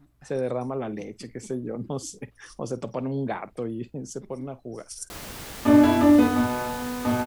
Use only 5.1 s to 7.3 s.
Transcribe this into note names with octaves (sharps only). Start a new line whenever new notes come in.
B2 D4
E4
D4
B3
B2
B2